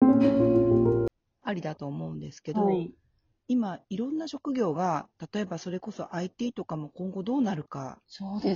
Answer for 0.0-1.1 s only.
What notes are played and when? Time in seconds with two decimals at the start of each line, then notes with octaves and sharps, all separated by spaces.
0.02 C4
0.09 A#2 C#4
0.24 A#1 C#4
0.39 A#1 F4
0.55 A#1 F4
0.70 A#1 G4
0.85 A#4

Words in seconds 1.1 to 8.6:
ありだと思うんですけど、はい。今いろんな職業が例えばそれこそ IT とかも今後どうなるかそうですね。